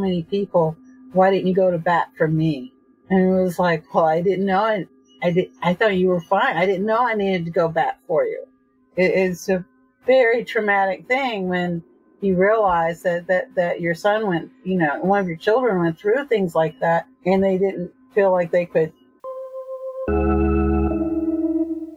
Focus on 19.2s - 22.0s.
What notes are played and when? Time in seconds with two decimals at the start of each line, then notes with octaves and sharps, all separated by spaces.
19.24 C5
20.08 D2 G#3 E4 G#4 F#5 E6
20.91 D#4 E4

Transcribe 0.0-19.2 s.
many people. Why didn't you go to bat for me? And it was like, well, I didn't know. And I did, I thought you were fine. I didn't know I needed to go back for you. It, it's a very traumatic thing when you realize that, that, that your son went, you know, one of your children went through things like that and they didn't feel like they could,